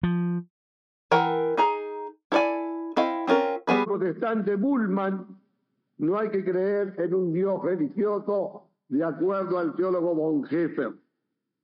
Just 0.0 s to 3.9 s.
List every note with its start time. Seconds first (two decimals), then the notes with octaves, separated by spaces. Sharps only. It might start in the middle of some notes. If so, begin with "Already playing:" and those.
0.03 F3
1.11 E3 A#4 F#5 G5
1.57 D#4 G#4 A#5
2.32 E4 A4 C#5 D5 G#5
2.96 C4 E4 D#5 F5
3.27 C4 C#4 F4 A#4
3.67 G3 B3 G#4 B4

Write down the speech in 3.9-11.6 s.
protestante Bullman, no hay que creer en un Dios religioso, de acuerdo al teólogo Bonhoeffer.